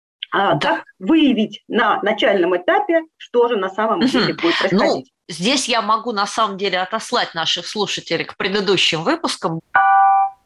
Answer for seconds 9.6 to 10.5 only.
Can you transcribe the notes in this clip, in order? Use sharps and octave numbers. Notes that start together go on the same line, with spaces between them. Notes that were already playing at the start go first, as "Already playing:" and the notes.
G5 B5 D6 F#6